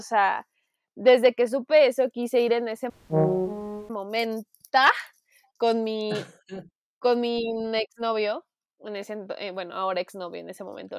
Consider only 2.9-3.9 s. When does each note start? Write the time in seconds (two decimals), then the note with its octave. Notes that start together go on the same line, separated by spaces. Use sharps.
3.12 D#3 F#3
3.47 G#3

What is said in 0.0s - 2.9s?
sea, desde que supe eso quise ir en ese